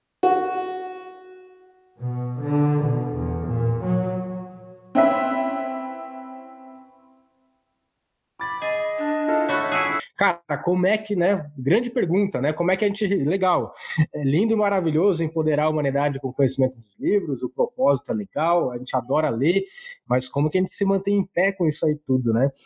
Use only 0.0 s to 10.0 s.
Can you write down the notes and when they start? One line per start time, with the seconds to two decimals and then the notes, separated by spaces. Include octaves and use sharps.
0.23 F#4
2.00 B2
2.41 D3
2.84 B2
3.14 E2
3.48 A#2
3.85 F#3
4.95 C4 C#4 E4 B4 E5
8.40 B5 D6 A6
8.62 G#4 D#5
8.98 D4
9.28 E4 F4 A4
9.49 A3 F#4 C#5 B5 F#6
9.72 E4 F#4 G#4 E6